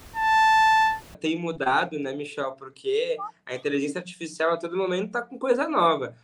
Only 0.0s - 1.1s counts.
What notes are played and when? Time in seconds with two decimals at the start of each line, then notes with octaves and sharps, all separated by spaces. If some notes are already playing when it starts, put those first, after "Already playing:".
0.16 A5